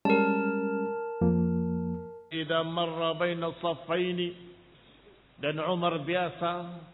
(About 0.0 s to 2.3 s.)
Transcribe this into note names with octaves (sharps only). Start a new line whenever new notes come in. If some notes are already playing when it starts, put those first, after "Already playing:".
G3 G#3 C#4 A#4 A5
F2 F3 A#3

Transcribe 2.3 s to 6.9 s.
idza marra baina saffaini dan Umar biasa